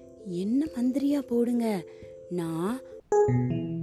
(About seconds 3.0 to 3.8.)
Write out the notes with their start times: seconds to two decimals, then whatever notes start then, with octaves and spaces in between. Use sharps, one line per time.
3.12 G#4
3.28 B2
3.50 E3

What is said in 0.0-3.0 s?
என்ன மந்திரியா போடுங்க? நான்